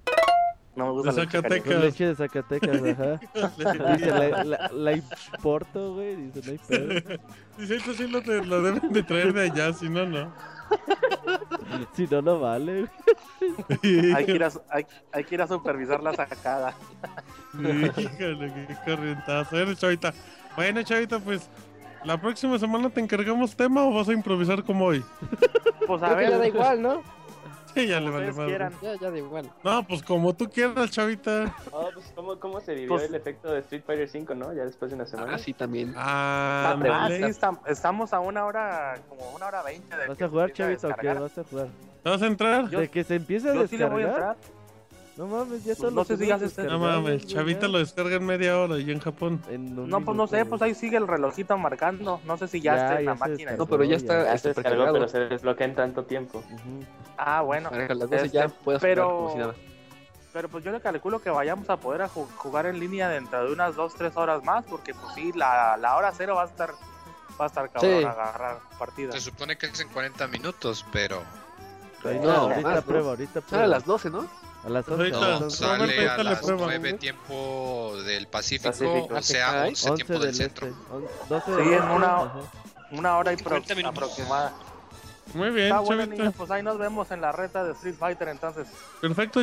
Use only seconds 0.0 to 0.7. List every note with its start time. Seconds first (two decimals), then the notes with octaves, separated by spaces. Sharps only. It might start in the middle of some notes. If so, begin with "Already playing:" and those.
0.07 B4
0.12 D#5
0.17 E5
0.23 C#6
0.28 F5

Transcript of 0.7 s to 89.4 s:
No me gusta la Zacatecas. Con leche de Zacatecas, ajá. Dice, la, la, la importo, güey. Dice, no hay pedo. Dice, esto sí lo, de- lo deben de traer de allá, si no, no. Si no, no vale, güey. Hay que, ir a, hay, hay que ir a supervisar la sacada. Híjole, qué corrientazo. Chavita. Bueno, chavita, pues. ¿La próxima semana te encargamos tema o vas a improvisar como hoy? Pues a Creo que ya da ver, igual, ¿no? Sí, ya le como vale ustedes más. quieran. Ya, ya da igual. No, pues como tú quieras, chavita. Oh, pues, ¿cómo, ¿Cómo se vivió Pues- el efecto de Street Fighter 5, no? Ya después de una semana. Ah, sí, también. Ah, Ah, estam- estamos a una hora, como una hora veinte ¿Vas a jugar, chavito, o qué? descargar. ¿Vas a jugar? ¿Vas a entrar? Yo- De que se empiece a Yo sí le voy a descargar. entrar. No mames, ya Pues todos no sé si ya se- No descargados, mames, chavita ya. lo descarga en media hora y en Japón. En No, pues no sé, pues ahí sigue el relojito marcando. No sé si ya, Ya, está en la máquina. descargó. No, pero ya está, Ya está se descargó, pero se desbloquea en tanto tiempo. Ujú. Ah, bueno. Que a las 12 Este, ya pero- jugar como si nada. Pero pues yo le calculo que vayamos a poder a ju- jugar en línea dentro de unas 2, 3 horas más, porque pues sí, la, la hora cero va a estar va a estar cabrón Sí. agarrar partida. Se supone que es en 40 minutos, pero Ahorita, No, ahorita más, ¿no? prueba, ahorita Sale prueba. a las 12, ¿no? A las Pues 11. ahorita- a no, las 11. sale a las pruebo. 9 tiempo del Pacífico, Pacífico. 11 a 11 11 tiempo del del centro. este. On- 12 Sí, en este, una- ajá. Una hora y pro- 40 minutos. aproximada. Muy bien, Está bueno, chavita. niños, pues ahí nos vemos en la reta de Street Fighter entonces. Perfecto,